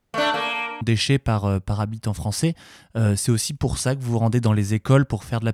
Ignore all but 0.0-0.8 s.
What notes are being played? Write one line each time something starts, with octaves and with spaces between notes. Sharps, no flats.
A3 D4
A#3